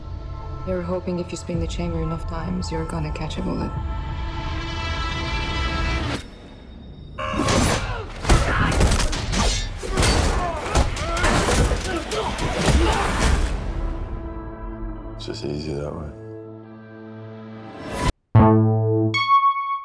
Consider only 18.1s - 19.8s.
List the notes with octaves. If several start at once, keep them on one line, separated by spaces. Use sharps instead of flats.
A2
C#6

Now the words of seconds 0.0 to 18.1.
You were hoping if you spin the chamber enough times, you're gonna catch a bullet. It's just easy that way.